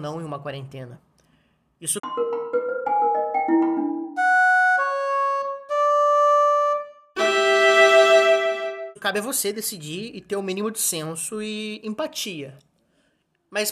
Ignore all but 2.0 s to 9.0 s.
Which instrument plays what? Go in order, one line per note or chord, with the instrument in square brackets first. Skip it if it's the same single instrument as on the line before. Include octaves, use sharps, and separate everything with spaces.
[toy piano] C6
A#4
B5
B4
C5
G#5
A#4
D#5
G5
E4
B5
D4
[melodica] F#5
C#5
D5
[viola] G4 E5